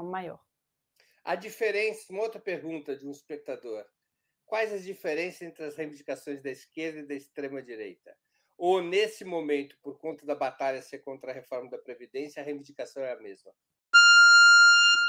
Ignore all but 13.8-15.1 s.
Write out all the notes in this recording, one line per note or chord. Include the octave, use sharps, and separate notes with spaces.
F6